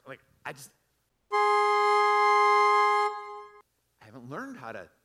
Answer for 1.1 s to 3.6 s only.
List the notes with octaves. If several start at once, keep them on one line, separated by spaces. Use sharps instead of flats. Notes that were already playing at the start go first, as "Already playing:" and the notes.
G#4 C6